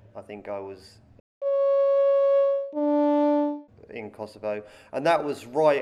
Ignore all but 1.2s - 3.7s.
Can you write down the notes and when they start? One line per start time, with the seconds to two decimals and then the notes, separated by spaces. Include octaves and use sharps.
1.43 C#5
2.75 D4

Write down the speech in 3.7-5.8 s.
in Kosovo, and that was right.